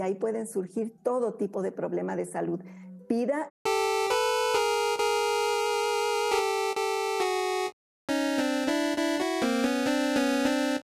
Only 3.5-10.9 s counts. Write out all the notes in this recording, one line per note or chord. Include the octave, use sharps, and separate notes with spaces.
G4 A4
A4 B4
G#4 A#4
G#4 A#4
G4 A4
G4 A4
F#4 G#4
C#4 D#4
C4 D4
D4 E4
D4 E4
E4 F#4
A#3 C4
B3 C#4
C4 D4
B3 C#4
C4 D4